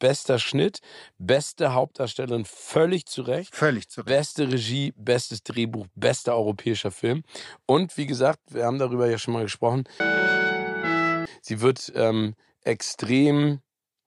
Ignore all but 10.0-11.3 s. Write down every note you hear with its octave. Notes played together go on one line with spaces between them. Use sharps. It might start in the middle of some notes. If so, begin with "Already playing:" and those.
Already playing: E3 G3 A3 F#5
F#3
E3 E5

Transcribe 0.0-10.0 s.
Bester Schnitt, beste Hauptdarstellerin, völlig zu Recht. Völlig zurück. Beste Regie, bestes Drehbuch, bester europäischer Film. Und wie gesagt, wir haben darüber ja schon mal gesprochen,